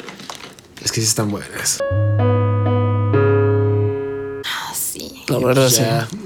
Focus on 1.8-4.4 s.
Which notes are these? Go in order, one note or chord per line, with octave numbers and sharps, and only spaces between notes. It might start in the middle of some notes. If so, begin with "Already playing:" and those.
Already playing: C#5
F#2
G#2
B3
B3
C#3